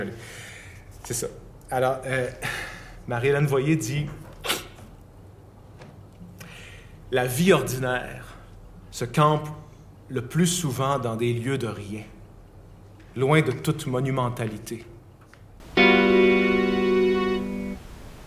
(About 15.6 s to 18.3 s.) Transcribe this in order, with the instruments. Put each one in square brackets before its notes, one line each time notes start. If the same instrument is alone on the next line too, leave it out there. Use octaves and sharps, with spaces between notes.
[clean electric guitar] G3 B3 F4 [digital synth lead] F#4